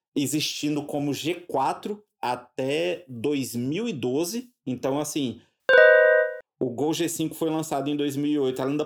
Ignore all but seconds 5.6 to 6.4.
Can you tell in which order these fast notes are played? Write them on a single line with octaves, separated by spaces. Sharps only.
C5 B4 D#5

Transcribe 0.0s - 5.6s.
existindo como G4 até 2012. Então, assim,